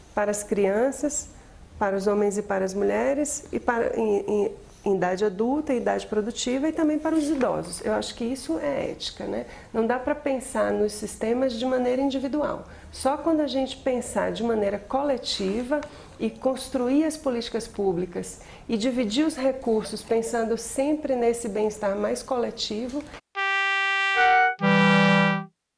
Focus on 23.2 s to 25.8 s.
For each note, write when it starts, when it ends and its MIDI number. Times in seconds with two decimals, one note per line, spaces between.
23.37 24.52 67
24.17 24.48 70
24.17 24.48 78
24.61 25.40 52
24.61 25.40 55
24.61 25.42 67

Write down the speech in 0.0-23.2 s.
para as crianças, para os homens e para as mulheres e para em, em idade adulta, idade produtiva e também para os idosos. Eu acho que isso é ética, né? Não dá para pensar nos sistemas de maneira individual. Só quando a gente pensar de maneira coletiva e construir as políticas públicas e dividir os recursos pensando sempre nesse bem-estar mais coletivo